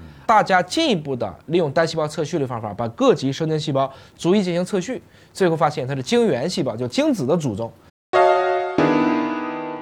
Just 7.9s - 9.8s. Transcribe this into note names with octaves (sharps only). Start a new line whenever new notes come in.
F#4 C#5 D#5 F5 A5
D#3 B3 D4 E4 G#4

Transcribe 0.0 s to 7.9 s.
大家进一步的利用单细胞测序的方法，把各级神经细胞逐一进行测序，最后发现它的精原细胞，就精子的祖宗，